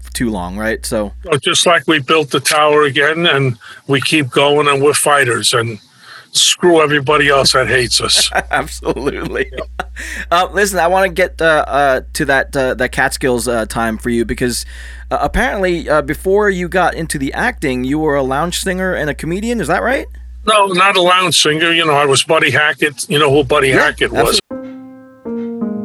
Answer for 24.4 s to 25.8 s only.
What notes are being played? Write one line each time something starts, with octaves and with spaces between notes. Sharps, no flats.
C4
A#3
G#3